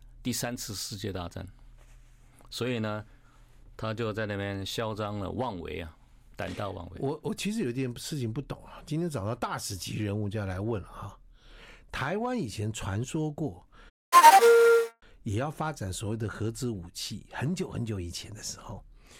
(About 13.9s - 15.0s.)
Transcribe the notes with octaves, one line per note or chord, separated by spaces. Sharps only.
C6
A#5
G5
A#4